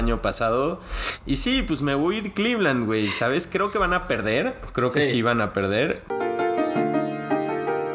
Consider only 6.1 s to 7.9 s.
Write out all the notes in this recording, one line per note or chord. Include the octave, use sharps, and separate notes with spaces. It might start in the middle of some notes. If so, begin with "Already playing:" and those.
Already playing: A#2 G4 A#4
F4 A4
F4 A4
D#4
D3 A3 F4
D#4
D#4 G4
F4 A4
G4 A#4